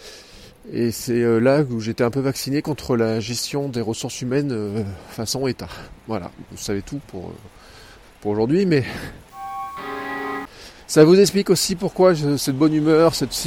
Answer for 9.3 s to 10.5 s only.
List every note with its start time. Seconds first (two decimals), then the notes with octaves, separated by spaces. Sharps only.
9.32 G5 C#6
9.78 G3 C#4 G#4 C6 D#6